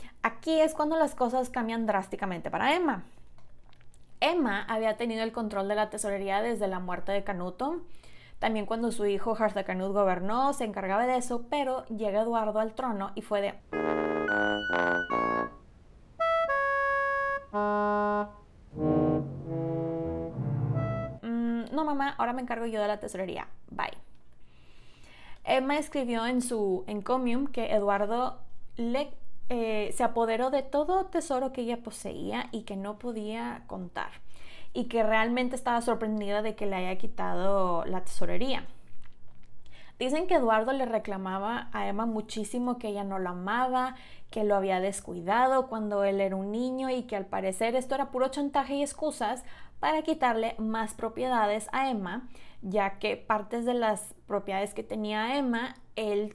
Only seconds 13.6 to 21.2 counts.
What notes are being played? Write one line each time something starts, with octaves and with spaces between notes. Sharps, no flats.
D#2 G#4
G#2 F#6
F2
A#1 C#5
E5
C#5
G#3
F#1 E2 D#3
C#3 E3
E2 C#3
C2 A#2 D3
E5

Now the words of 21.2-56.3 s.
mm, no mamá, ahora me encargo yo de la tesorería, bye. Emma escribió en su encomium que Eduardo le, eh, se apoderó de todo tesoro que ella poseía y que no podía contar, y que realmente estaba sorprendida de que le haya quitado la tesorería. Dicen que Eduardo le reclamaba a Emma muchísimo que ella no la amaba, que lo había descuidado cuando él era un niño y que al parecer esto era puro chantaje y excusas para quitarle más propiedades a Emma, ya que partes de las propiedades que tenía Emma, él